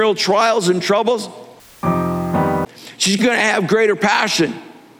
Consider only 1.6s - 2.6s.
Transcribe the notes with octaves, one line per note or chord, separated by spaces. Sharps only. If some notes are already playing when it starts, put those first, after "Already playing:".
F2 C3 F3 C4 D#4 D6
F2 D#3 G3 B3 D#4